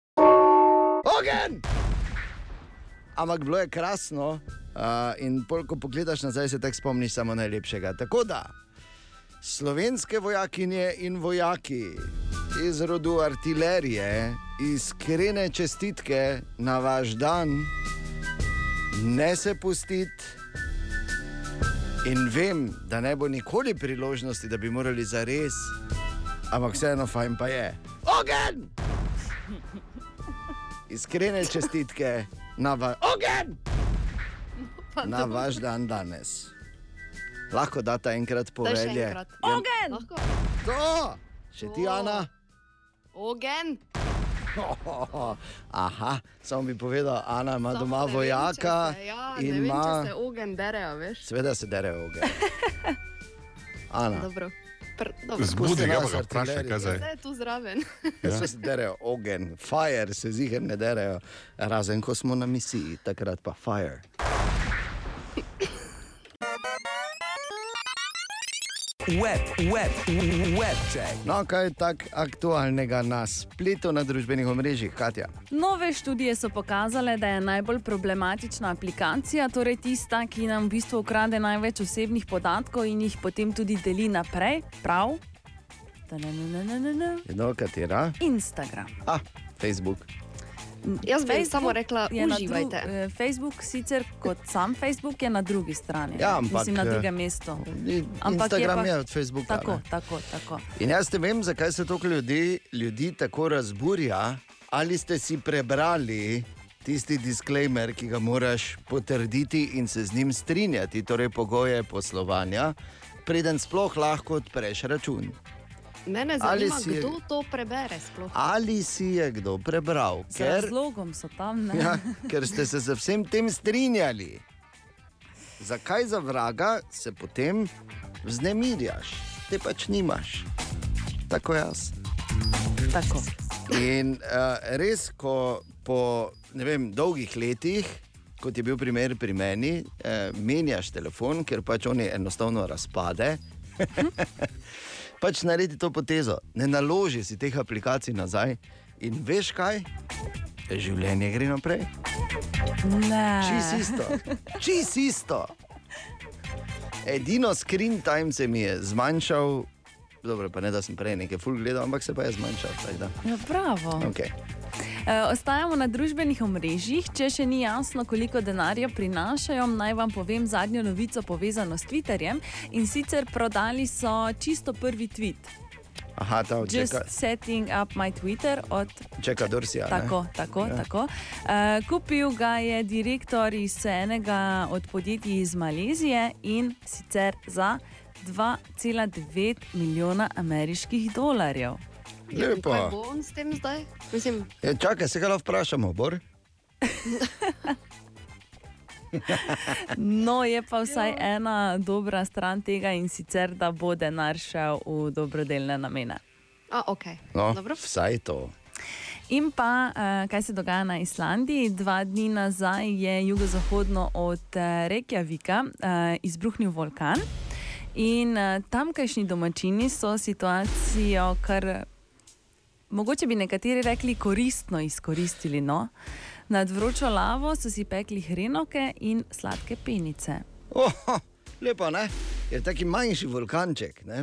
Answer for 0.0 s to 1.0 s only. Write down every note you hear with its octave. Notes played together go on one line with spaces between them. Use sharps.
D#4 F#4 A4 C#5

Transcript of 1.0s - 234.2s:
Ogen! Ampak bilo je krasno, uh, in pol, ko pogledaš nazaj, se tako spomniš samo najlepšega. Tako da, slovenske vojakinje in vojaki iz rodu artilerije, iskrene čestitke na vaš dan, ne se pustiti. In vem, da ne bo nikoli priložnosti, da bi morali za res, ampak vseeno fajn pa je. Ogen! Iskrene čestitke na, va Ogen! na vaš dan danes. Lahko date enkrat povelje. Ja, Ogen! To! Še ti, Ana? Ogen! Aha, samo bi povedal, Ana ima Samo doma vem, vojaka se- Ja, in vem, ima. se ogen derejo, veš. Seveda se derejo ogen. Ana. Dobro. Pr, dobro. Zbudi ga, ga vprašaj, vprašaj, kaj zdaj. Zdaj je tu zraven. Ja. Se derejo ogen, fire se ziger ne derejo, razen ko smo na misiji, takrat pa fire. Web, web, web check. No, kaj je tako aktualnega na spletu, na družbenih omrežjih, Katja? Nove študije so pokazale, da je najbolj problematična aplikacija, torej tista, ki nam v bistvu ukrade največ osebnih podatkov in jih potem tudi deli naprej. Prav? Ta-na-na-na-na-na. No, katera? Instagram. Ah, Facebook. Jaz bi samo rekla, je na uživajte. eh, Facebook, sicer kot sam Facebook, je na drugi strani. Ja, ampak, Mislim, na eh, drugem mestu. ni- Instagram je od Facebooka, Tako, ne? tako, tako. In jaz ne vem, zakaj se toliko ljudi, ljudi tako razburja. Ali ste si prebrali tisti disclaimer, ki ga moraš potrditi in se z njim strinjati, torej pogoje poslovanja, preden sploh lahko odpreš račun. Mene Ali zanima, si je- kdo to prebere sploh. Ali si je kdo prebral? Z razlogom so tam. Ne? ja, ker ste se z vsem tem strinjali. Zakaj za vraga se potem vznemirjaš? Te pač nimaš. Tako jaz. Tako. In uh, res, ko po ne vem, dolgih letih, kot je bil primer pri meni, uh, menjaš telefon, ker pač oni enostavno razpade. pač naredi to potezo, ne naloži si teh aplikacij nazaj in veš kaj, življenje gre naprej. Ne. Čist isto, čist isto. Edino screen time se mi je zmanjšal, dobro, pa ne da sem prej nekaj full gledal, ampak se pa je zmanjšal. Ja, bravo. Okay. E, ostajamo na družbenih omrežjih. Če še ni jasno, koliko denarja prinašajo, naj vam povem zadnjo novico povezano s Twitterjem. In sicer prodali so čisto prvi tweet. Aha, ta od Just čeka, setting up my Twitter od čeka Dorsija. ne? Tako, tako. Ja. Ja. tako. Uh, kupil ga je direktor iz enega od podjetij iz Malezije in sicer za 2,9 milijona ameriških dolarjev. In Lepo. Kaj bo on s tem zdaj? Mislim, Ja, čakaj, se ga lahko vprašamo, Bor. No, je pa vsaj ena dobra stran tega in sicer, da bo denar šel v dobrodelne namene. a, ok. No, Dobro. vsaj to. In pa, eh, kaj se dogaja na Islandiji. Dva dni nazaj je jugozahodno od eh, Reykjavika eh, izbruhnil vulkan. In tamkajšnji domačini so situacijo, kar mogoče bi nekateri rekli, koristno izkoristili. No? Nad vročo lavo so si pekli hrenovke in sladke penice. Oh, lepo, ne? Je taki manjši vulkanček, ne?